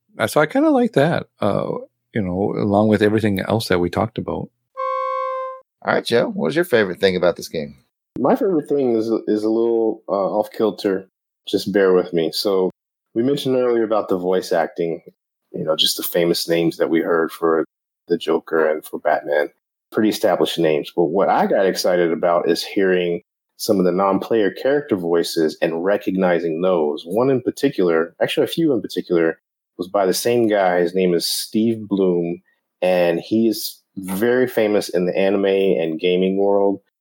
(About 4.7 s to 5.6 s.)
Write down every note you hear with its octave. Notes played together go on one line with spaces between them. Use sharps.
C5 C#6